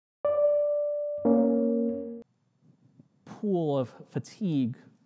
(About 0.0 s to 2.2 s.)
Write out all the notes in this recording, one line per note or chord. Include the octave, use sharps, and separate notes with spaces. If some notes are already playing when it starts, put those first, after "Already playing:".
D5
A#3 C#4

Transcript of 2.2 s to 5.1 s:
pool of fatigue